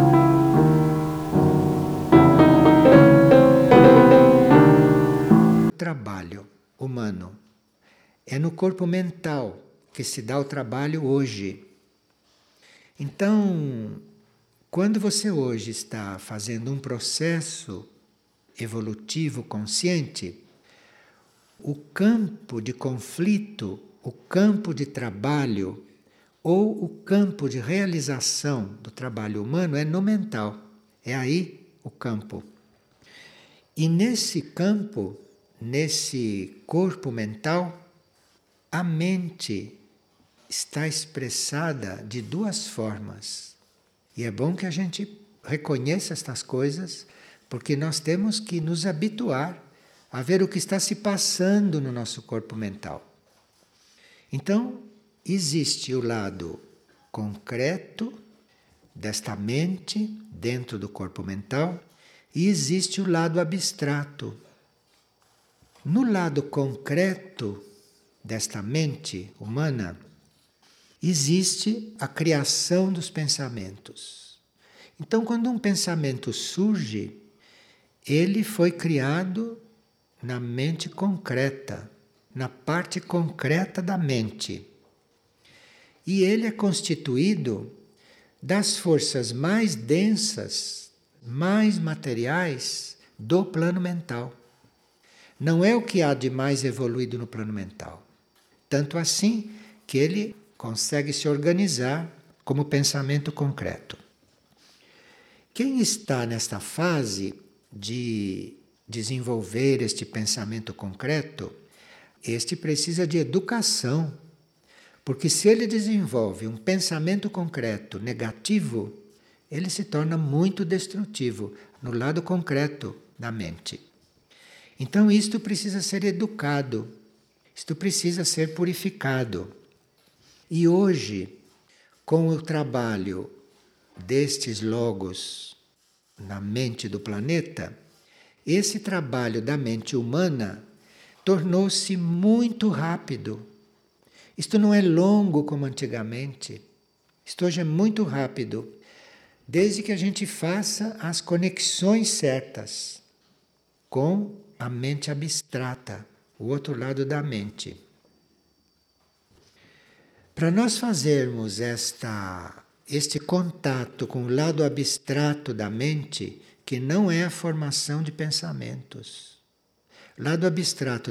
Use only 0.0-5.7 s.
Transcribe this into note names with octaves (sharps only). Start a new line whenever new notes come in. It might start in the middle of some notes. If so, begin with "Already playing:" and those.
Already playing: C#2 C#3 E3 F4
E4
D#2 D#3
G1 F#2 D#3
F1 E2 C#3 E3 E4
D#4
D#4
C4
D2 C#3 E3 C#4
C4
C#2 C3 E3 B3
C4
B3
C4
D2 C3 D#3 D4
A1 A2 E3